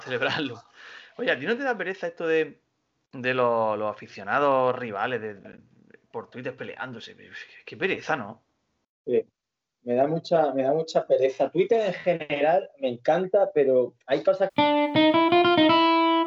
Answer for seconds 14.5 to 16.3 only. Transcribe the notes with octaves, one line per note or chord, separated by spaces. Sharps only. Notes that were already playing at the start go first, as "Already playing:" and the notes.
D4
D#4
E4
F4
F4
D#4
E4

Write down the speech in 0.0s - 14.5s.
a celebrarlo. Oye, ¿a ti no te da pereza esto de, de los, los aficionados rivales de- de- por Twitter peleándose? Qué pereza, ¿no? Me da mucha, me da mucha pereza. Twitter en general me encanta, pero hay cosas